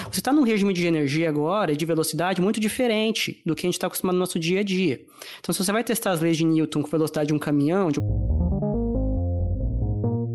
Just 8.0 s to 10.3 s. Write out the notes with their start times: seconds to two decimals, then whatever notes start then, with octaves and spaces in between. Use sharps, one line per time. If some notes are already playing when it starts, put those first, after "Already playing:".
Already playing: G#2
8.08 A#1
8.29 D#2
8.40 F3
8.51 D3 G3
8.62 G#3
8.73 G#1 A#3
8.94 G#1 C4
9.16 F2
9.39 G1
9.60 A#1
9.81 G#2
10.03 A#2 A#3